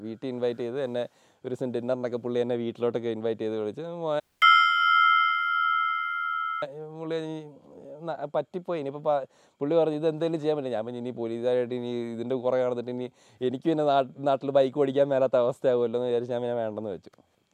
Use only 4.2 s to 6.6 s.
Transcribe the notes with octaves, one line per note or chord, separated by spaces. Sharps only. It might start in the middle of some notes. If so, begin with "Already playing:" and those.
E6 F6 C7 G7